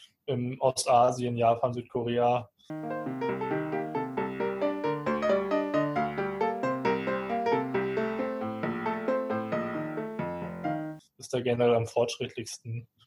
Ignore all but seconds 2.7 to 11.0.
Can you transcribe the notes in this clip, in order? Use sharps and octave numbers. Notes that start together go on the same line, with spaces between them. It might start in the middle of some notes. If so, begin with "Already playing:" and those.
Already playing: D#3
A#3
C5
C3
A#4
C2
A4
D#3 G4
A#3 G4
C3 A4
C2 A4
G3 A#4
D4 D5
D3 A#4
D2 C5
D#5
G3 D5
D4 D#5
D3 D#5
D2 F5
G3 G4
A#3 A4
C3 C5
C2 A#4
G3 C5
A#3
A#4
C3 A4
C2 G4
A3
C4
A2
A#1
A3 A4
C4 C5
A2 C5
A#1 D#5
D#3
A3
F2
F1
D#3 F5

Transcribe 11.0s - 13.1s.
ist der generell am fortschrittlichsten.